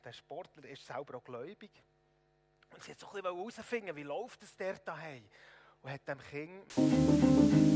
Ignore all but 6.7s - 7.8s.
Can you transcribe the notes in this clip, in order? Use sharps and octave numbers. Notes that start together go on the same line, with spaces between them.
D3 C4 D#4
D#2 C4
G3 D4
D3 C4
G#3 D4
D#3 C4 D#4